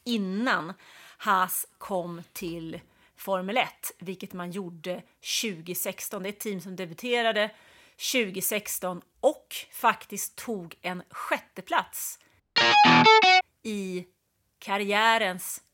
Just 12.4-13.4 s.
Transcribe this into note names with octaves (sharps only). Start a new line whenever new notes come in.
A#4 D5
G#5
B2 E3
A4
F#4